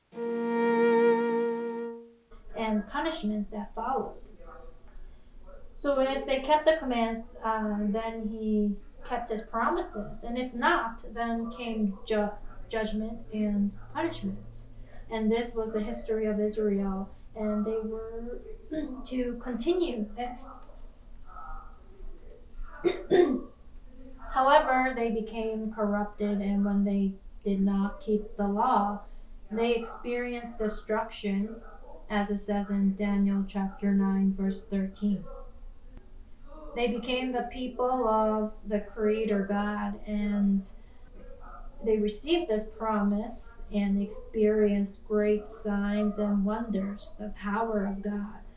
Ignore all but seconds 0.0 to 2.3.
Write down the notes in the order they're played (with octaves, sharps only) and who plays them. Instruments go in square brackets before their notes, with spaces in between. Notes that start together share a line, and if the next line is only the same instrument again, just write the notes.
[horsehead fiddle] A#3 A#4